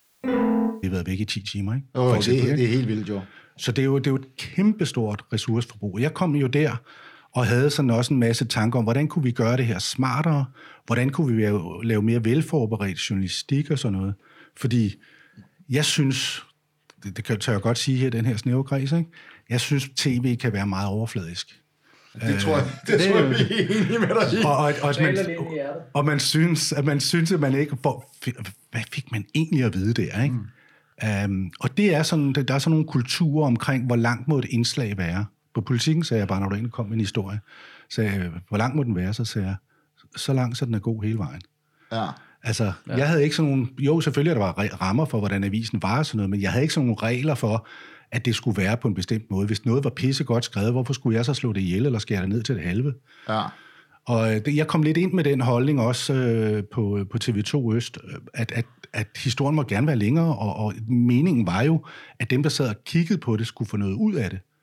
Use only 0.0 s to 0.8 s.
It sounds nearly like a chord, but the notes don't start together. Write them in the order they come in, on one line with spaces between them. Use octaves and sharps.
C4 B4 A#3 A3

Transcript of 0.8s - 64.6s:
havde været væk i 10 timer. Ikke? Oh, eksempel, det, det er helt vildt, jo. Så det er jo, det er jo et kæmpestort ressourceforbrug. Jeg kom jo der og havde sådan også en masse tanker om, hvordan kunne vi gøre det her smartere? Hvordan kunne vi lave, lave mere velforberedt journalistik og sådan noget? Fordi jeg synes, det, det kan jeg godt sige her, den her snævre kreds, ikke? jeg synes, tv kan være meget overfladisk. Det tror jeg, det, det tror jeg, vi er enige med dig i. Og, og, og, man, og man synes, at man synes, at man ikke får, hvad fik man egentlig at vide der, ikke? Mm. Um, og det er sådan, der er sådan nogle kulturer omkring, hvor langt må et indslag være. På politikken sagde jeg bare, når du egentlig kom med en historie, sagde jeg, hvor langt må den være, så sagde jeg, så langt, så den er god hele vejen. Ja. Altså, ja. jeg havde ikke sådan nogle... Jo, selvfølgelig der var rammer for, hvordan avisen var og sådan noget, men jeg havde ikke sådan nogle regler for, at det skulle være på en bestemt måde. Hvis noget var pissegodt skrevet, hvorfor skulle jeg så slå det ihjel eller skære det ned til det halve? Ja. Og det, jeg kom lidt ind med den holdning også øh, på, på TV2 Øst, at, at, at historien må gerne være længere, og, og meningen var jo, at dem, der sad og kiggede på det, skulle få noget ud af det.